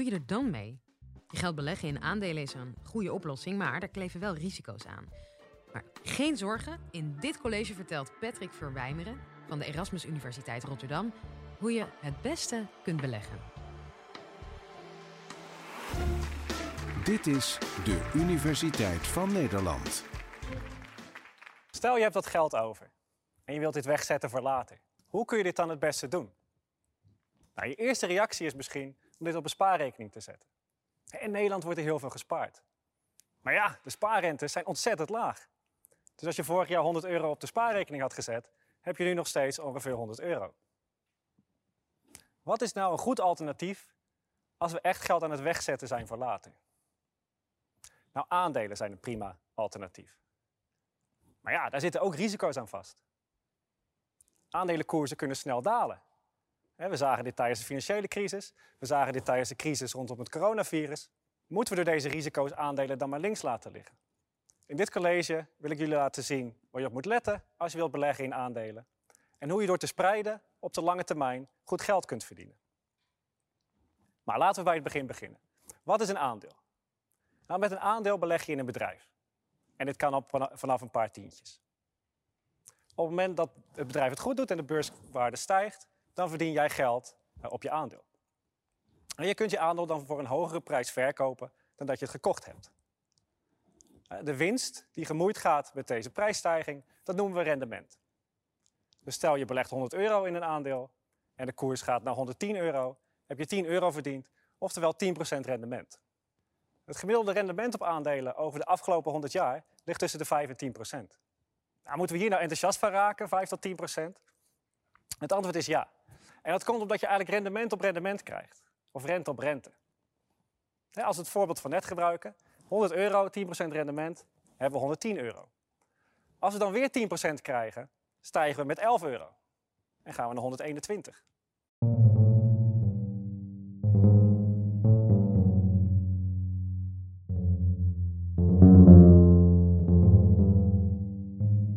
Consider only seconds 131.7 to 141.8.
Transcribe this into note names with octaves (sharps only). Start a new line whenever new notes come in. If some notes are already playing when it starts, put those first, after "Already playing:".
A#2
A2
G#2
A2
G2
G#2
G2
G#2
A2
G2
F#2
F#2
F2
F2
F#2
F#2
F2
F2
E2
F2
G#2
G2
G2
G#2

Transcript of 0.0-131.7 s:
je er dan mee? Je geld beleggen in aandelen is een goede oplossing, maar daar kleven wel risico's aan. Maar geen zorgen, in dit college vertelt Patrick Verwijmeren van de Erasmus Universiteit Rotterdam hoe je het beste kunt beleggen. Dit is de Universiteit van Nederland. Stel je hebt wat geld over en je wilt dit wegzetten voor later. Hoe kun je dit dan het beste doen? Nou, je eerste reactie is misschien om dit op een spaarrekening te zetten. In Nederland wordt er heel veel gespaard. Maar ja, de spaarrentes zijn ontzettend laag. Dus als je vorig jaar 100 euro op de spaarrekening had gezet, heb je nu nog steeds ongeveer 100 euro. Wat is nou een goed alternatief als we echt geld aan het wegzetten zijn voor later? Nou, aandelen zijn een prima alternatief. Maar ja, daar zitten ook risico's aan vast. Aandelenkoersen kunnen snel dalen. We zagen dit tijdens de financiële crisis. We zagen dit tijdens de crisis rondom het coronavirus. Moeten we door deze risico's aandelen dan maar links laten liggen? In dit college wil ik jullie laten zien waar je op moet letten als je wilt beleggen in aandelen. En hoe je door te spreiden op de lange termijn goed geld kunt verdienen. Maar laten we bij het begin beginnen. Wat is een aandeel? Nou, met een aandeel beleg je in een bedrijf. En dit kan op vanaf een paar tientjes. Op het moment dat het bedrijf het goed doet en de beurswaarde stijgt, dan verdien jij geld eh, op je aandeel. En je kunt je aandeel dan voor een hogere prijs verkopen dan dat je het gekocht hebt. Eh, de winst die gemoeid gaat met deze prijsstijging, dat noemen we rendement. Dus stel je belegt 100 euro in een aandeel en de koers gaat naar 110 euro, heb je 10 euro verdiend, oftewel 10% rendement. Het gemiddelde rendement op aandelen over de afgelopen 100 jaar ligt tussen de 5 en 10% Nou, moeten we hier nou enthousiast van raken, 5 tot 10% Het antwoord is ja. En dat komt omdat je eigenlijk rendement op rendement krijgt. Of rente op rente. Als we het voorbeeld van net gebruiken, 100 euro, 10% rendement, hebben we 110 euro. Als we dan weer 10% krijgen, stijgen we met 11 euro. En gaan we naar 121.